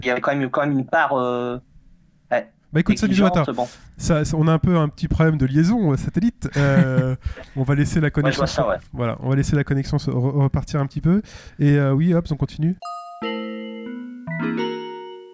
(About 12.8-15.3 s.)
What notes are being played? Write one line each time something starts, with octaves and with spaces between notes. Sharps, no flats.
F5 D#6
A3 E4 A#4 C5 C7 F#7
B3
E3 B6
A#3 C4 D4 E4 G#4
F#4 A#4 A#5 F#7